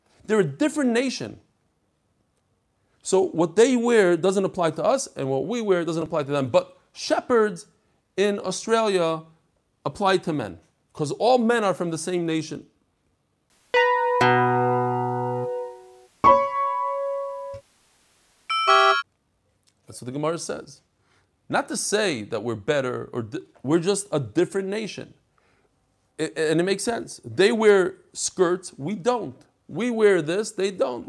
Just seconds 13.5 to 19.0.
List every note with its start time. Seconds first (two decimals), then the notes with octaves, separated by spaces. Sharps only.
13.74 B4 A#5
14.21 B2
16.24 C#5 B5 C#6
18.50 E6 D7
18.68 G4 E5 C#6 F6 G#6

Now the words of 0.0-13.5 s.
They're a different nation. So what they wear doesn't apply to us, and what we wear doesn't apply to them. But shepherds in Australia apply to men, because all men are from the same nation.